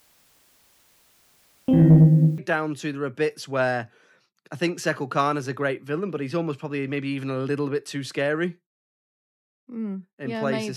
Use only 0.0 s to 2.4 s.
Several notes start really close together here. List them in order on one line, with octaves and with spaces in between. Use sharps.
C4 E3 D#3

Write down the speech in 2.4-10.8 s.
down to there are bits where I think Tzekel-Kan is a great villain, but he's almost probably maybe even a little bit too scary Mm, in yeah, places.